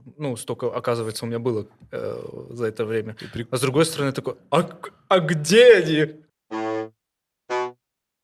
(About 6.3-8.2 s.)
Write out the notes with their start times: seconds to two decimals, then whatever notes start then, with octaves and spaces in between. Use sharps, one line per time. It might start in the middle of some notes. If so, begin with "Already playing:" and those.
6.51 A2
7.50 B2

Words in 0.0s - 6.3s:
ну, столько, оказывается, у меня было э, за это время. прик- А с другой стороны, такой, а, а где они?